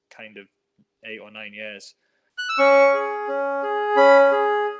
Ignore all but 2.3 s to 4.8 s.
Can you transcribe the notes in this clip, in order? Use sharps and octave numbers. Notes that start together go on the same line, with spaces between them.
F#6
E6
C#4 C#6
G#4
C#4
G#4
C#4 B5
G#4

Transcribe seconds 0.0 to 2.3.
kind of eight or nine years,